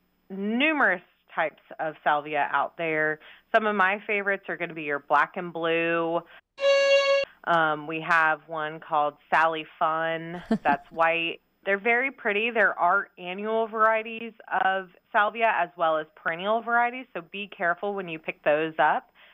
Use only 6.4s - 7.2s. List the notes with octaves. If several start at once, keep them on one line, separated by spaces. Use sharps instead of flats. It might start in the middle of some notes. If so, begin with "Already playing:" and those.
C#5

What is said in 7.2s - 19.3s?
Um, we have one called Sally Fun that's white. They're very pretty. There are annual varieties of salvia as well as perennial varieties, so be careful when you pick those up.